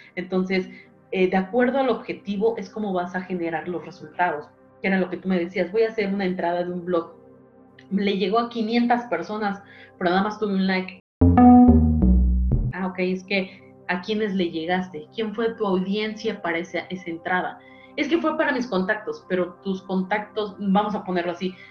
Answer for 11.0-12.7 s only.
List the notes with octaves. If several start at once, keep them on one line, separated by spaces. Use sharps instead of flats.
F2
B3
D#2
B1
E1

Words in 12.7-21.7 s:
Ah, ok, es que a quiénes le llegaste, quién fue tu audiencia para esa, esa entrada. Es que fue para mis contactos, pero tus contactos, vamos a ponerlo así,